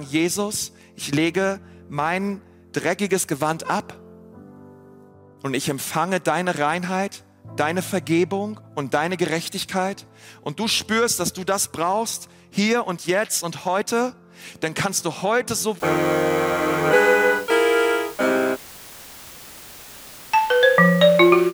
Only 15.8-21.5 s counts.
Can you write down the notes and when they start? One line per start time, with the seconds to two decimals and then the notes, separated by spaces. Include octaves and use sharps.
15.83 F2 D#3
16.91 G2 G#3 G#4 B4
17.49 E4 F4 G#4 A#4
18.19 G#2 C3 G3 G#3 C4 E4
20.33 A5
20.50 B4
20.63 C5
20.78 F3
21.01 D5
21.19 F4
21.32 F#4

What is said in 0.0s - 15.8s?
Jesus, ich lege mein dreckiges Gewand ab und ich empfange deine Reinheit, deine Vergebung und deine Gerechtigkeit und du spürst, dass du das brauchst, hier und jetzt und heute, dann kannst du heute, so